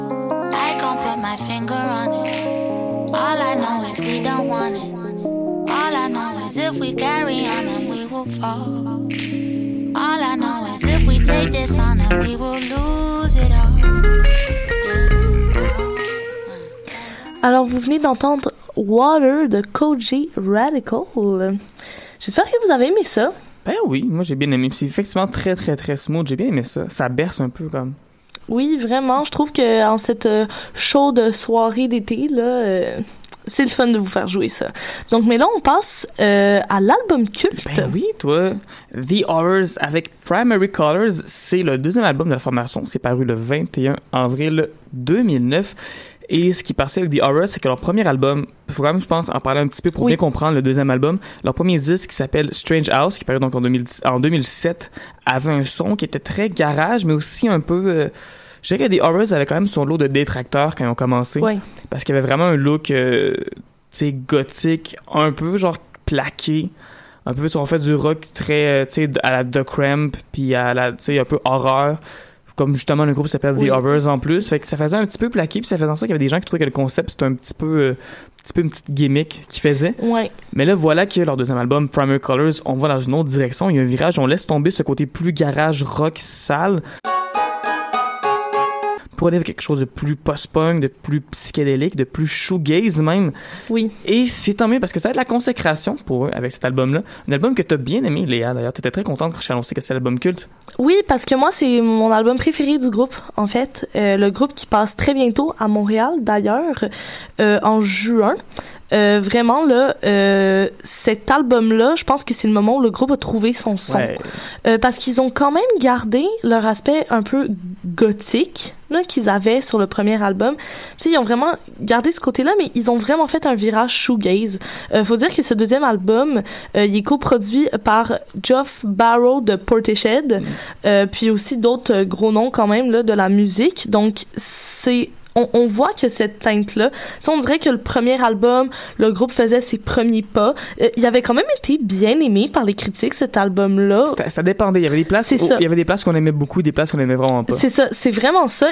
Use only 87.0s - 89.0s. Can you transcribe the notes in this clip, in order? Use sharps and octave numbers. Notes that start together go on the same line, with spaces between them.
F#4 C#5 F#5
D#4 B4 G#5 D#6
D#4 B4 D#5 G#5
B4 F#5 D#6
G#4 C#5 F#5
G#4 C#5 G#5
G#4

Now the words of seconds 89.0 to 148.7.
pour aller vers quelque chose de plus post-punk, de plus psychédélique, de plus shoegaze même. Oui. Et c'est tant mieux parce que ça va être la consécration pour eux avec cet album-là. Un album que t'as bien aimé, Léa. D'ailleurs, t'étais très contente quand je t'ai annoncé que c'est l'album culte. Oui, parce que moi, c'est mon album préféré du groupe, en fait. Euh, le groupe qui passe très bientôt à Montréal, d'ailleurs, euh, en juin. Euh, vraiment, là, euh, cet album-là, je pense que c'est le moment où le groupe a trouvé son son. Ouais. Euh, parce qu'ils ont quand même gardé leur aspect un peu gothique, là, qu'ils avaient sur le premier album. Ils ont vraiment gardé ce côté-là, mais ils ont vraiment fait un virage shoegaze. Euh, faut dire que ce deuxième album, euh, il est coproduit par Geoff Barrow de Portishead, euh, puis aussi d'autres gros noms quand même là de la musique. Donc c'est on, on voit que cette teinte-là, on dirait que le premier album, le groupe faisait ses premiers pas. Euh, il avait quand même été bien aimé par les critiques, cet album-là. Ça, ça dépendait. Il y avait des places, où- il y avait des places qu'on aimait beaucoup, des places qu'on aimait vraiment pas. C'est ça, c'est vraiment ça.